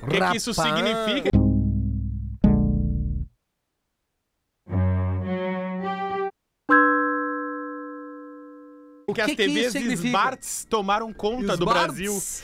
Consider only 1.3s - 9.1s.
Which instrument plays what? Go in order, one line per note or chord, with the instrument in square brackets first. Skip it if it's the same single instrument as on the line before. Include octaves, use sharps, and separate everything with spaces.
[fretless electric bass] C2 G#2 G#3 C4
D#1 A#1 D3 G#3
[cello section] F#2
F#3
G4
[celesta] D4 B4 C6 E6 G6 G#6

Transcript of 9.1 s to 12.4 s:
O que, as que que TVs isso significa? Smarts tomaram conta do Smarts?